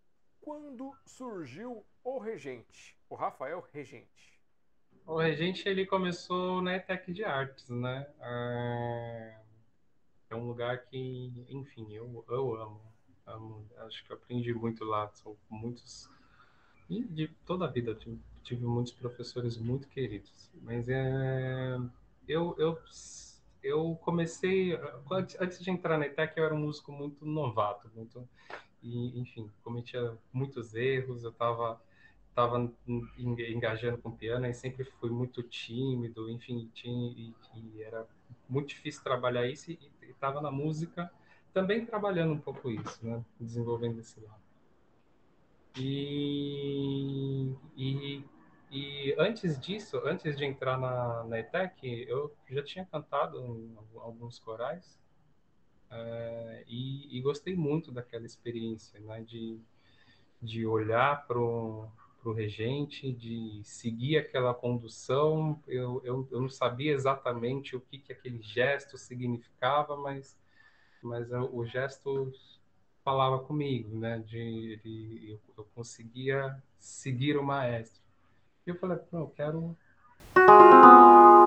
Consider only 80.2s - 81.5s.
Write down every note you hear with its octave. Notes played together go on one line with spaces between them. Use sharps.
F#4
G#3
F4
C4
B3